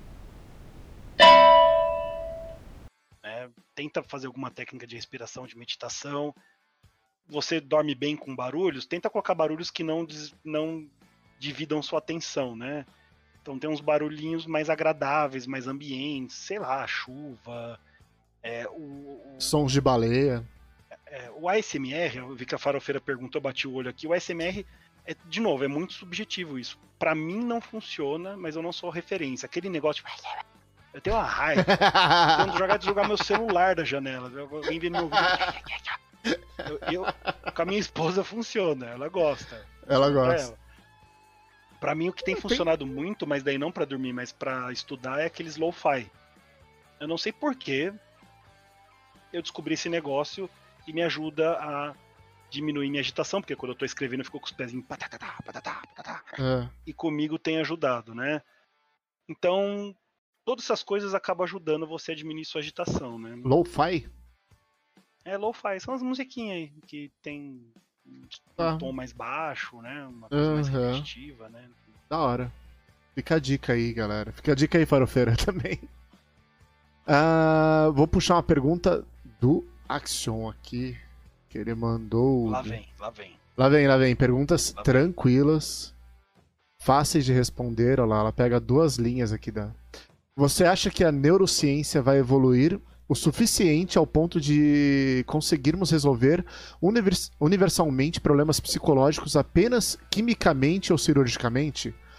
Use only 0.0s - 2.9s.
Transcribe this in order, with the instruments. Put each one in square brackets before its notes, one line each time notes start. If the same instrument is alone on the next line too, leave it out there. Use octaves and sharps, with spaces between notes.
[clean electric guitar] D5 E5 B5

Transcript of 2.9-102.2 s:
né? tenta fazer alguma técnica de respiração, de meditação você dorme bem com barulhos, tenta colocar barulhos que não, não dividam sua atenção, né? Então tem uns barulhinhos mais agradáveis, mais ambientes, sei lá, chuva, é, o, o, sons de baleia. É, o ASMR, eu vi que a farofeira perguntou, bati o olho aqui, o ASMR, é, de novo, é muito subjetivo isso. Para mim não funciona, mas eu não sou referência. Aquele negócio de... Eu tenho uma raiva. Quando jogar, jogar meu celular da janela. Alguém vem meu eu, eu, com a minha esposa funciona, ela gosta. Ela gosta. Pra, pra mim, o que tem funcionado muito, mas daí não para dormir, mas para estudar, é aqueles lo-fi. Eu não sei porquê eu descobri esse negócio e me ajuda a diminuir minha agitação, porque quando eu tô escrevendo eu fico com os pezinhos patatá, patatá, patatá. É. E comigo tem ajudado, né? Então, todas essas coisas acabam ajudando você a diminuir sua agitação, né? Lo-fi? É lo-fi, são as musiquinhas aí que tem um tom mais baixo, né? Uma coisa uhum. mais repetitiva, né? Da hora. Fica a dica aí, galera. Fica a dica aí, farofeira, também. Uh, vou puxar uma pergunta do Action aqui. Que ele mandou. Lá vem, lá vem. Lá vem, lá vem. Perguntas lá tranquilas. Vem. Fáceis de responder. Olha lá, ela pega duas linhas aqui da. Você acha que a neurociência vai evoluir o suficiente ao ponto de conseguirmos resolver univers universalmente problemas psicológicos apenas quimicamente ou cirurgicamente?